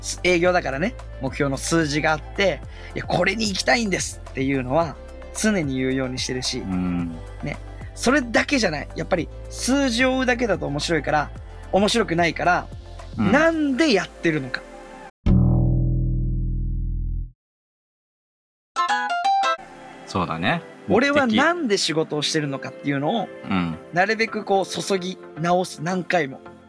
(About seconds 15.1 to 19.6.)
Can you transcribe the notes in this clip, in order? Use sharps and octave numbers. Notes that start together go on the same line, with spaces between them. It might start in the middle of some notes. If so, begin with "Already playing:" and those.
E1 F#3
F4 E6
B3 G#5 F#6
F5
G5
E4 C5 E5